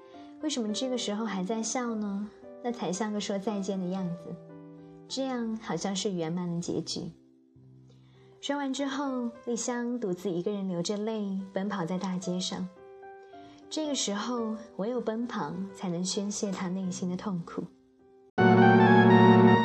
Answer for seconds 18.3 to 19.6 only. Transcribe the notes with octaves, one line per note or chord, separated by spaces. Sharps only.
A#2 F#3 A3 F#5
F#5
G5
A5
G#5
A#5
A#5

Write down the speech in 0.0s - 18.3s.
为什么这个时候还在笑呢？那才像个说再见的样子，这样好像是圆满的结局。”说完之后，丽香独自一个人流着泪奔跑在大街上。这个时候，唯有奔跑才能宣泄她内心的痛苦。